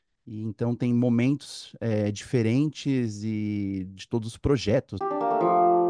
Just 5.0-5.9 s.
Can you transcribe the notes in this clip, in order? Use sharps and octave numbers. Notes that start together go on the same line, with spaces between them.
G4
D4
A#3
A3
F3